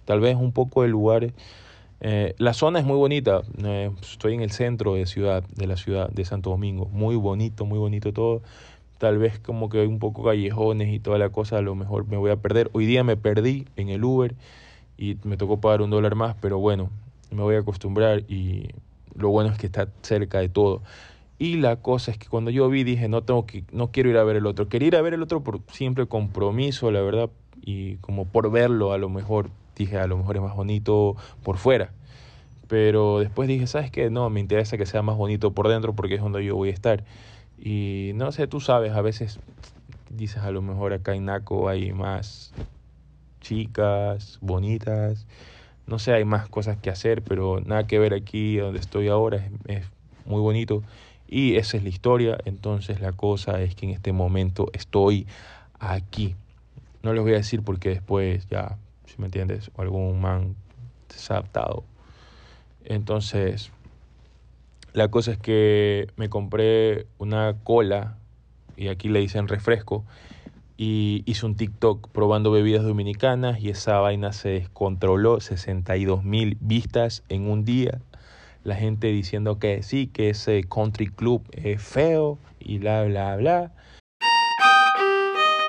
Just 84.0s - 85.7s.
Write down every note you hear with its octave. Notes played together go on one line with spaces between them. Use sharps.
A#5
G5 D#6
G4
D#5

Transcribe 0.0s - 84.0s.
Tal vez un poco el lugar, eh, la zona es muy bonita, eh, estoy en el centro de, ciudad, de la ciudad de Santo Domingo, muy bonito, muy bonito todo. Tal vez como que hay un poco callejones y toda la cosa, a lo mejor me voy a perder. Hoy día me perdí en el Uber y me tocó pagar un dólar más, pero bueno, me voy a acostumbrar y lo bueno es que está cerca de todo. Y la cosa es que cuando yo vi dije, no tengo que no quiero ir a ver el otro. Quería ir a ver el otro por siempre compromiso, la verdad, y como por verlo a lo mejor dije, a lo mejor es más bonito por fuera. Pero después dije, ¿sabes qué? No, me interesa que sea más bonito por dentro porque es donde yo voy a estar. Y no sé, tú sabes, a veces dices a lo mejor acá en Naco hay más chicas bonitas no sé, hay más cosas que hacer, pero nada que ver aquí donde estoy ahora, es, muy bonito. Y esa es la historia, entonces la cosa es que en este momento estoy aquí. No les voy a decir porque después ya, si me entiendes, algún man desadaptado. Entonces, la cosa es que me compré una cola, y aquí le dicen refresco, y hice un TikTok probando bebidas dominicanas y esa vaina se descontroló, 62 mil vistas en un día. La gente diciendo que sí, que ese country club es feo y bla, bla, bla.